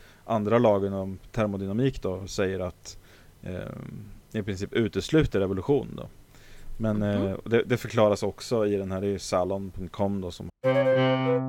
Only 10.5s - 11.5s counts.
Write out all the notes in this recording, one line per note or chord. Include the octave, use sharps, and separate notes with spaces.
C3 C5
C#5
C5
C3
B4